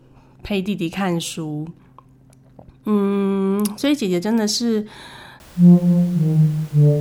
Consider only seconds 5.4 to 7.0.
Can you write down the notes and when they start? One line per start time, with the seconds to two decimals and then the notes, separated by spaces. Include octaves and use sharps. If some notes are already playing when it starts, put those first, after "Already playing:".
5.57 F3
6.15 D#3
6.72 D3